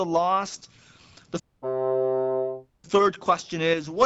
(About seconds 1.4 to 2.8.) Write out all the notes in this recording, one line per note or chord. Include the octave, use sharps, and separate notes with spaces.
C3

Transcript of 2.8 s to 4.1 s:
third question is, what